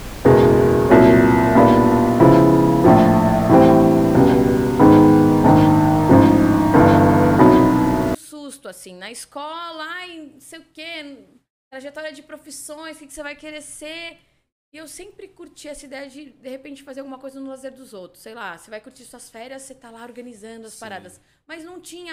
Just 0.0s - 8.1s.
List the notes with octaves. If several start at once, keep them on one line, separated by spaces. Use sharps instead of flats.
F#1 E2 B2 G#3
C2 A#2 F#3
B1 A#2 G3 B3 D4
C#3 F3 G#3 B3 E4
A#1 A2 F3
A2 E3 G3 C4
C#2 B2 G3
G#2 D#3 G#3 B3
A#1 G#2 D#3
A1 G#2 F3
G1 G2 E3
C2 B2 F#3 B3 D#4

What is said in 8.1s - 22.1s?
susto, assim. Na escola, ai, não sei o quê, trajetória de profissões, o que, que você vai querer ser. E eu sempre curti essa ideia de, de repente, fazer alguma coisa no lazer dos outros. Sei lá, você vai curtir suas férias, você tá lá organizando as paradas. Mas não tinha